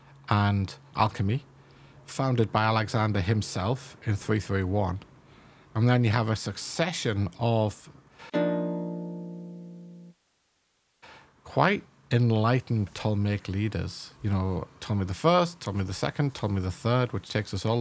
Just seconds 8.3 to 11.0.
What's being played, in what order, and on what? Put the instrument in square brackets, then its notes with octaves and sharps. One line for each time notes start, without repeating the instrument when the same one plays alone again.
[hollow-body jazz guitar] F3 A#3 D4 D#4